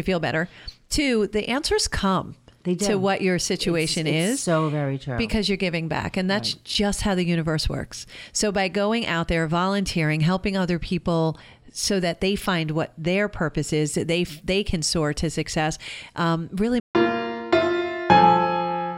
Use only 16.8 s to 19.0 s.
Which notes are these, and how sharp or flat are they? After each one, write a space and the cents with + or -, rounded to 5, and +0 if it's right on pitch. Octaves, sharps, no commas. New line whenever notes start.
A#3 +0 F4 -20
F4 +0 E5 -15
F3 +0 A4 +0 G#5 +0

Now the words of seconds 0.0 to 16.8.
you feel better two the answers come They do. to what your situation It's- it's is so very true because you're giving back and that's just how the universe works so by going out there volunteering helping other people so that they find what their purpose is that they they can soar to success um, really